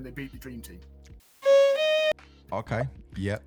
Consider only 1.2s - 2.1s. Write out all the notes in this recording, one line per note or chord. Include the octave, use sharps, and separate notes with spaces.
C#5
D#5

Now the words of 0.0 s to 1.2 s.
they beat the Dream Team.